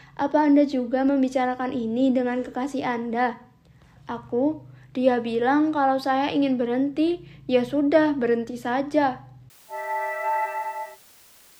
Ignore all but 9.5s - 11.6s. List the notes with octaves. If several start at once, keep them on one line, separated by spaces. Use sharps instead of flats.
G4 D#5 E5 A5